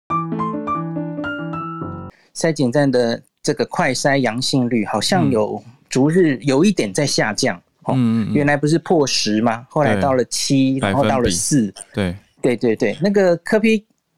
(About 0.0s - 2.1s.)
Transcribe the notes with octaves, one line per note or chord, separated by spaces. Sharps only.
E3 D6
A3
C6
D4
D6
E3
D4
D4
F6
E3
E6
E3
F#1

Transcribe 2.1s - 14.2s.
筛检站的这个快筛阳性率好像有逐日有一点在下降，嗯，原来不是破十吗？后来到了七，然后到了四，对，对对对，那个柯 P